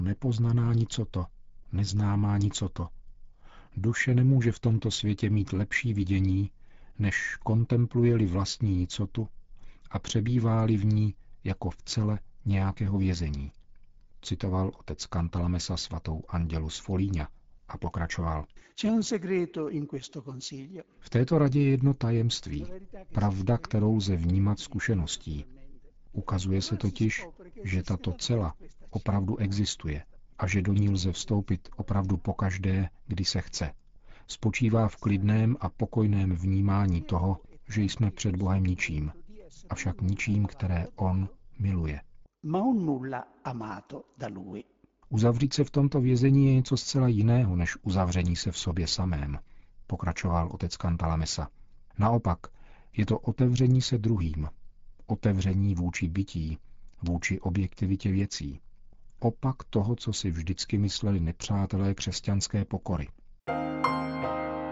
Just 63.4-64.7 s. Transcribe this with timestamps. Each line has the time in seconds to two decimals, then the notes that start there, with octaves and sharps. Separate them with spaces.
63.47 D#2 D#3 C4 D#4 F5
63.84 D#2 D#3 C4 D#4 C6
64.22 D#2 D#3 C4 D#4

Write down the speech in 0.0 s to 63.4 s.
nepoznaná nicoto, neznámá nicoto. Duše nemůže v tomto světě mít lepší vidění, než kontempluje-li vlastní nicotu a přebývá-li v ní jako v cele nějakého vězení. Citoval otec Cantalamessa svatou Angelus Folíňa a pokračoval. V této radě je jedno tajemství, pravda, kterou lze vnímat zkušeností. Ukazuje se totiž, že tato cela opravdu existuje a že do ní lze vstoupit opravdu pokaždé, kdy se chce. Spočívá v klidném a pokojném vnímání toho, že jsme před Bohem ničím, avšak ničím, které On miluje. Uzavřít se v tomto vězení je něco zcela jiného, než uzavření se v sobě samém, pokračoval otec Kantalamesa. Naopak, je to otevření se druhým, otevření vůči bytí, vůči objektivitě věcí. Opak toho, co si vždycky mysleli nepřátelé křesťanské pokory.